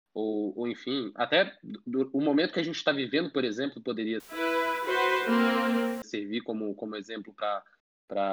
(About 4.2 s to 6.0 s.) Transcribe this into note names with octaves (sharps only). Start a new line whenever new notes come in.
E4 B4
F#4 B4 C5
A#3 C4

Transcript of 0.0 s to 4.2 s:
ou, ou enfim, até do, o momento que a gente está vivendo, por exemplo, poderia